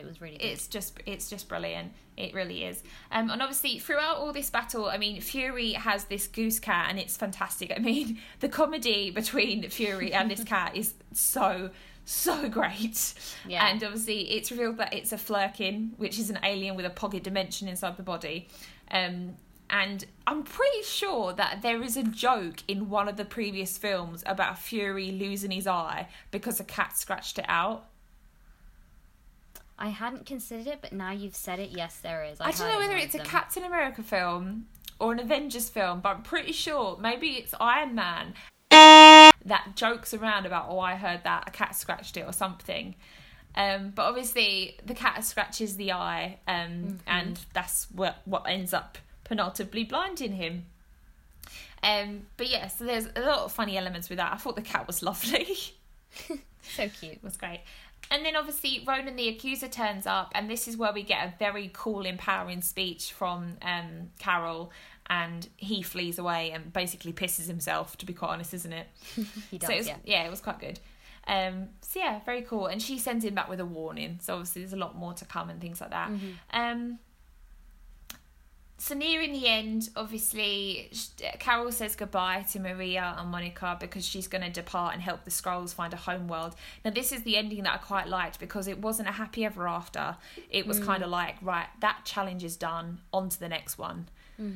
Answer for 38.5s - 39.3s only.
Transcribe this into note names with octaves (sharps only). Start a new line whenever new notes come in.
D#4